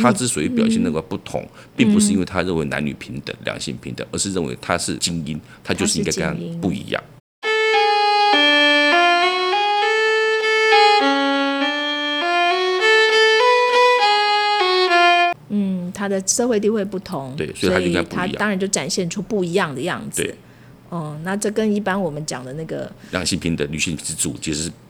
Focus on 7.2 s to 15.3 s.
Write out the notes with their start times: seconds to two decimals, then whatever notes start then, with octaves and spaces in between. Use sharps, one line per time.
7.44 A4
7.74 G#4
8.33 D4
8.92 F4
9.23 F#4
9.52 G#4
9.82 A4
10.42 A4
10.72 G#4
11.02 C#4
11.61 D4
12.21 F4
12.51 F#4
12.81 A4
13.11 A4
13.40 B4
13.71 B4
14.00 G#4
14.60 F#4
14.89 F4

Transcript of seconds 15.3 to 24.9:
嗯，他的社会地位不同，对，所以他应该不一样当然就展现出不一样的样子。对，哦，那这跟一般我们讲的那个两性平等、女性自主其实是